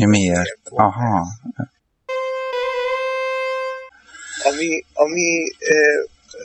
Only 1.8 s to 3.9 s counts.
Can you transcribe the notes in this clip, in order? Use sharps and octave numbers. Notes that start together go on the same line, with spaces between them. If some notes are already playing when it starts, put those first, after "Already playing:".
C5
B4
C5
B4
C5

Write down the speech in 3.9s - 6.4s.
Ami, ami